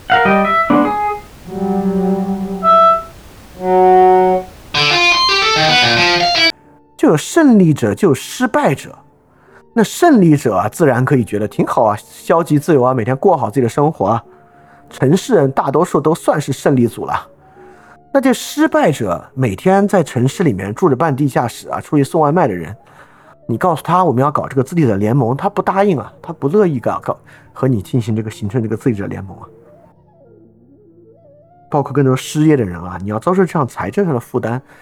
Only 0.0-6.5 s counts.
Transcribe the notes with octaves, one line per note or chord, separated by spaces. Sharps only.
A#4 F5 F#5
G3 D#5 G5
E5
G#3 B3 D4
G#4
F#3 G3
E5
F#3
D3
F4
C6
G4
A4
D#3
B3
A#2
F3
F5
E4